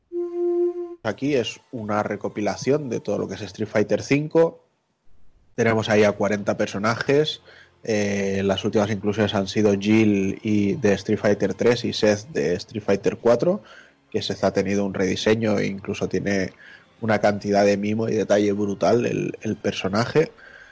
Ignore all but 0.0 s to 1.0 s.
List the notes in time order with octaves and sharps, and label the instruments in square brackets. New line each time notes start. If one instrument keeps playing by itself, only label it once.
[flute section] F4